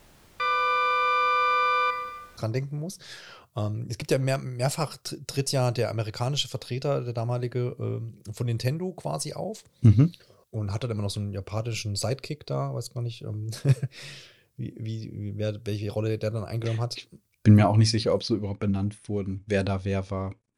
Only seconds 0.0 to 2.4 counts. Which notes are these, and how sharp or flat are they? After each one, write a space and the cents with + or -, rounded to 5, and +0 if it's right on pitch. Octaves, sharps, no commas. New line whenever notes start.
B4 +20 D6 +20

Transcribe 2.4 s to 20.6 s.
dran denken muss? Ähm, es gibt ja mehr, mehrfach tritt ja der amerikanische Vertreter, der damalige, ähm, von Nintendo quasi auf. Mhm. und hat dann immer noch so einen japanischen Sidekick da, weiß gar nicht, ähm, wie, wie, wer, welche Rolle der dann eingenommen hat. Bin mir auch nicht sicher, ob so überhaupt benannt wurden, wer da wer war.